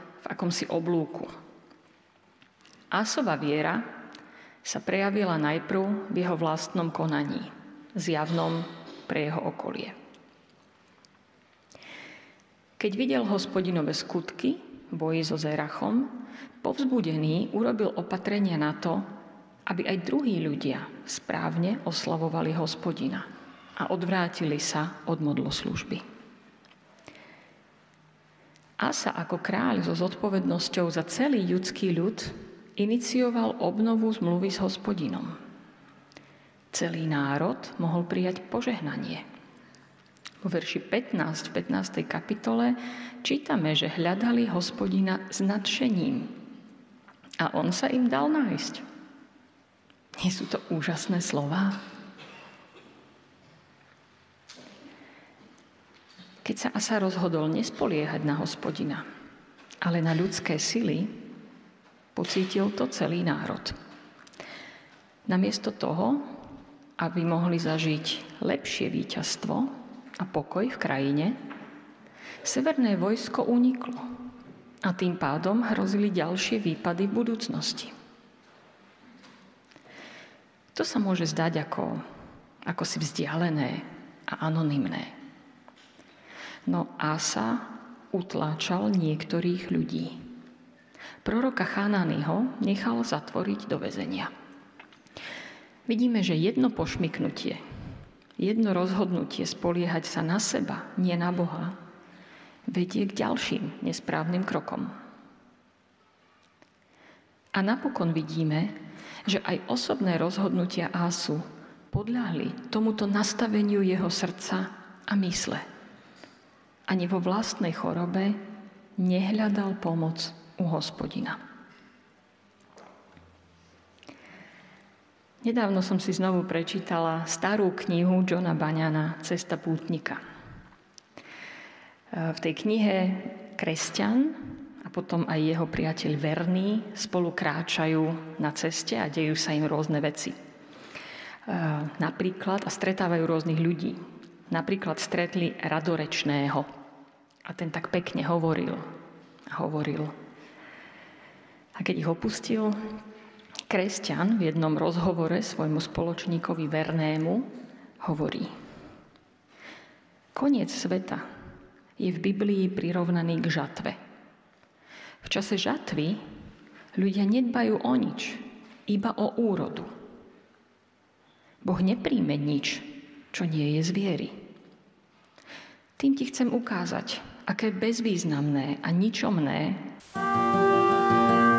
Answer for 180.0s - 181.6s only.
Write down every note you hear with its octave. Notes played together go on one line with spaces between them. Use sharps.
A#3 G4
A#2
G3
F4
A#3
A#2
A#3